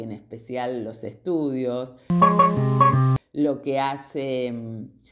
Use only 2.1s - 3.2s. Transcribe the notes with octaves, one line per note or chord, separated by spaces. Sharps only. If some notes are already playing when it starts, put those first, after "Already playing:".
Already playing: F3
G#3 C#5
C#5
C3
C#5
C3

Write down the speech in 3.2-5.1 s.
Lo que hace mm,